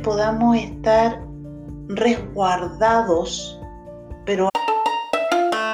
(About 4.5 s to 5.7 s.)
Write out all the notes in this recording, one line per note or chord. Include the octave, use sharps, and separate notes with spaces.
A#5
A4
A#5
E5
F4
A3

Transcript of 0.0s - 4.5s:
podamos estar resguardados, pero